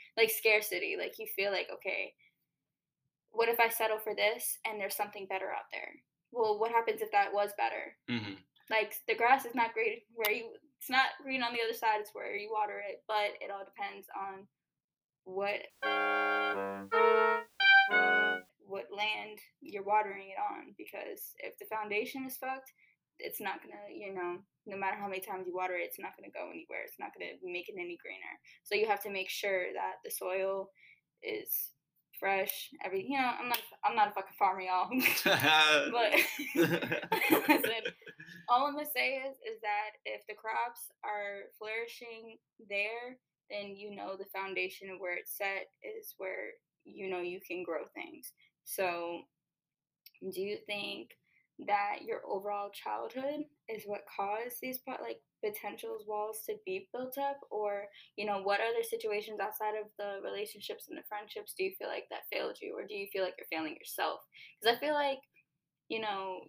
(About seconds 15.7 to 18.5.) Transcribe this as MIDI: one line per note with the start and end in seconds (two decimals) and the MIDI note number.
15.83 16.50 44
15.83 16.50 73
15.83 16.50 77
15.83 16.50 79
16.53 16.80 43
16.92 17.35 57
16.92 17.35 69
16.92 17.35 70
17.60 17.83 79
17.90 18.34 42
17.90 18.34 56
17.90 18.34 78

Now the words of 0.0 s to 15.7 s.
like scarcity, like you feel like okay, what if I settle for this and there's something better out there? Well, what happens if that was better? hmm like the grass is not green where you it's not green on the other side it's where you water it but it all depends on what